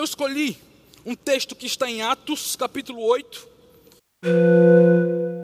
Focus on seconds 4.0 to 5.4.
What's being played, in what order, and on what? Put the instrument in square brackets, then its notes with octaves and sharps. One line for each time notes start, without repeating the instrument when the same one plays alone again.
[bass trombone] F3 [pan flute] B4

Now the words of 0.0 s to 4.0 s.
Eu escolhi um texto que está em Atos, capítulo 8,